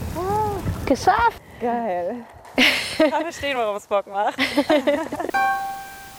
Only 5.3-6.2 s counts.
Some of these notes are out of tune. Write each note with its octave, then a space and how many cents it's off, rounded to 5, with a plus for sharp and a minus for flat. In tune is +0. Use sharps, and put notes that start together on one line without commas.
G5 +0 C#6 -15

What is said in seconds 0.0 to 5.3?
Geschafft. Geil. Ich kann verstehen, warum es Bock macht.